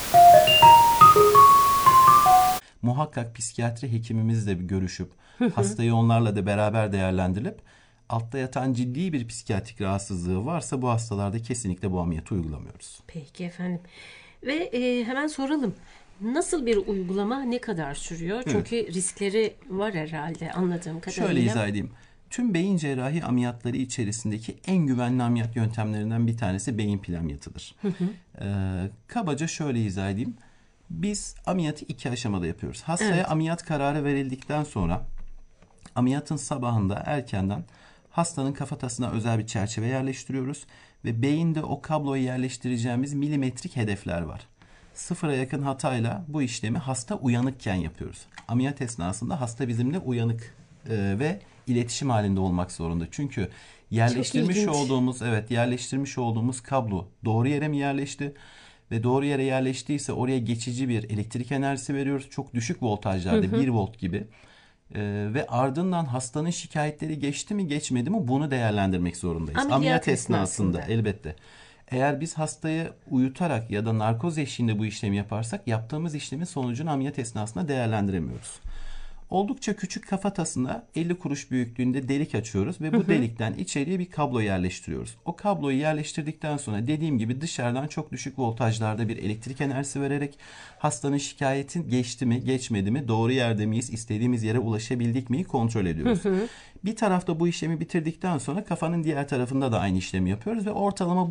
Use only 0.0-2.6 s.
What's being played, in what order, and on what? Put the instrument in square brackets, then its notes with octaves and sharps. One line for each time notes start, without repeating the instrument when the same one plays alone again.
[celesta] F5
D#5
F7
A#5
D#6
G#4
C#6
C6
D6
F#5